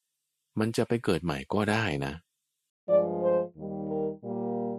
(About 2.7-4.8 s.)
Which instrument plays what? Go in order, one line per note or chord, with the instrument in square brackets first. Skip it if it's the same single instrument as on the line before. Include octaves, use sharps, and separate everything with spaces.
[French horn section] G2 F3 G#3 D5
C5
D#2 D#3 G3
A#4
A#2 G3 A#3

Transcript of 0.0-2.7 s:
มันจะไปเกิดใหม่ก็ได้นะ